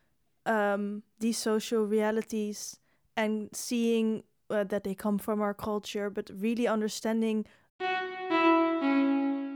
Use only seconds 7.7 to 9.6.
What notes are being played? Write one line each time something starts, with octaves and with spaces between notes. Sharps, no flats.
F#4
E4
C#4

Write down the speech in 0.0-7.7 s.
um, these social realities and seeing uh, that they come from our culture, but really understanding